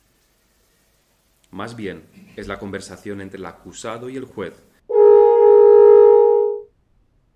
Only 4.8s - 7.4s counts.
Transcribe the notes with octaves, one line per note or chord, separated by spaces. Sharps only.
G#4 A#4